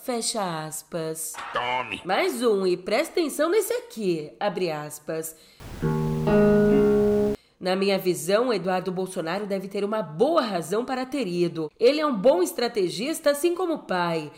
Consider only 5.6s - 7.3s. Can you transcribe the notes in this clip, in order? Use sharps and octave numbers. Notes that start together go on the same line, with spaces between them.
D#2
G#3
C#3